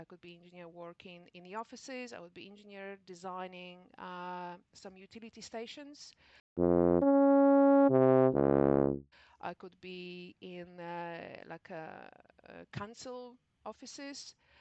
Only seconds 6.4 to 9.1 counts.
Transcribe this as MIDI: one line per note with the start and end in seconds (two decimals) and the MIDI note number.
6.58 7.01 41
7.02 7.85 61
7.90 8.27 48
8.34 8.94 37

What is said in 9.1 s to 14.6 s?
I could be in uh, like a, a council offices,